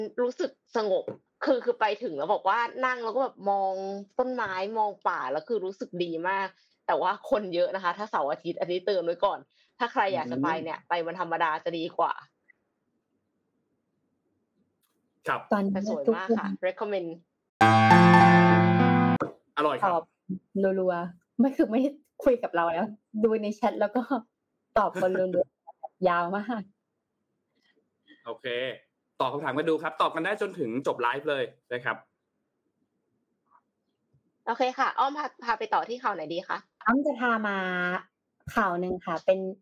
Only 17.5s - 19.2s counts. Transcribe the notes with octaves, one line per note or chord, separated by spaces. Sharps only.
A2 G5
F3 A5
A5
F3 G5
A2
B3